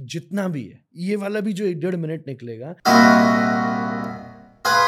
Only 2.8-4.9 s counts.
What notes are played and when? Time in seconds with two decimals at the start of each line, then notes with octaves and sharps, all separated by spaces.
2.85 C2 A#2 D#4 E4 F#4 F5
4.65 F4 G#4 B4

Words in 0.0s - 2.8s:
जितना भी है ये वाला भी जो एक डेढ़ मिनट निकलेगा